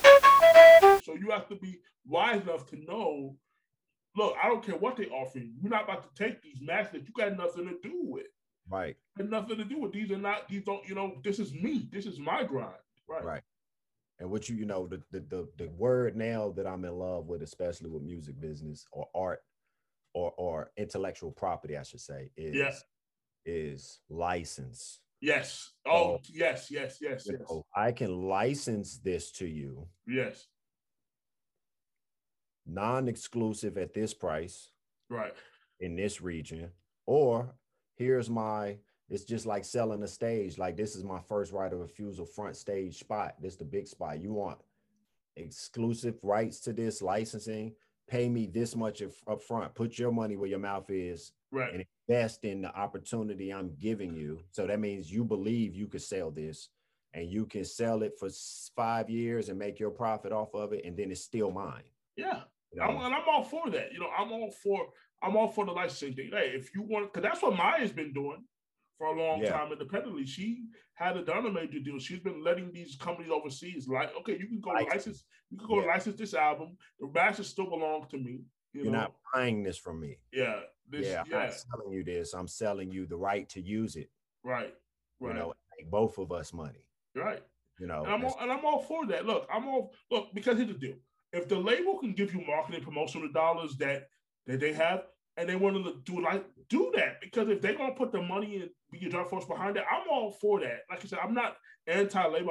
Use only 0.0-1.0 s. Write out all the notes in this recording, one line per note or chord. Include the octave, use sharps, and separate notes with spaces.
C#5
C#6
E5
E5
G4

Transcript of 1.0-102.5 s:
So you have to be wise enough to know, look, I don't care what they offer you. You're not about to take these matches that you got nothing to do with. Right. Had nothing to do with. These are not, these don't, you know, this is me. This is my grind. Right. Right. And what you, you know, the, the the the word now that I'm in love with, especially with music business or art or or intellectual property, I should say, is Yeah. is license. Yes. Oh, yes, yes, yes, yes. know, I can license this to you, Yes. non-exclusive at this price Right. in this region, or here's my. It's just like selling a stage. Like this is my first right of refusal front stage spot. This is the big spot. You want exclusive rights to this licensing? Pay me this much up front. Put your money where your mouth is Right. and invest in the opportunity I'm giving you. So that means you believe you could sell this and you can sell it for five years and make your profit off of it, and then it's still mine. Yeah. You know? I'm, and I'm all for that. You know, I'm all for I'm all for the licensing thing. Hey, if you want, because that's what Maya's been doing for a long Yeah. time independently. She had done a major deal. She's been letting these companies overseas like, okay, you can go License. license, you can go Yeah. license this album. The masters still belong to me. You You're know, not buying this from me. yeah, this, yeah, I'm selling you this. I'm selling you the right to use it. right, You know, make both of us money. right. You know, And I'm all, and I'm all for that. Look, I'm all look because here's the deal: if the label can give you marketing promotional dollars that that they have, and they want to do like do that because if they're gonna put the money and be your drug force behind it, I'm all for that. Like I said, I'm not anti-label.